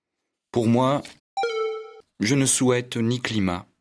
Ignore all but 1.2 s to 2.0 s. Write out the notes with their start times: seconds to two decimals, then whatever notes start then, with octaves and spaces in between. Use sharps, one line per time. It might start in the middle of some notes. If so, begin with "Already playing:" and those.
1.37 G5
1.43 A#4
1.49 A4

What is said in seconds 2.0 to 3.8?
je ne souhaite ni climat,